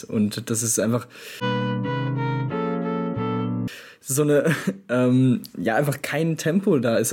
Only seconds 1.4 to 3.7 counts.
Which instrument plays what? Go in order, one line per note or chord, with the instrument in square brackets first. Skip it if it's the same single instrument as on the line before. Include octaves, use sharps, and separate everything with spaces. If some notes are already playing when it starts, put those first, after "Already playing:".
Already playing: [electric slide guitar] B2 G3 A#3 D4 [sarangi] B4
[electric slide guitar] C3 D#3 G#3 C#4 [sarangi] B4
[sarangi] A#4
[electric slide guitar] F3 A#3 C#4 F4 G#4 [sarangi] A4
[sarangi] A4
[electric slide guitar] A#2 F#3 B3 D4 [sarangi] A4